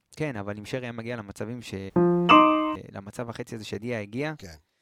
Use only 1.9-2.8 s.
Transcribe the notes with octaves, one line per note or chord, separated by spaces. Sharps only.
F3
D#4 C6 D6 D#6 E7 F#7